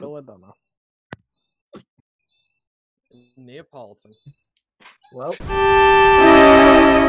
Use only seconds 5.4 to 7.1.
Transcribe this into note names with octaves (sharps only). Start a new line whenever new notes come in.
G4 A5
C#4 E4 D#5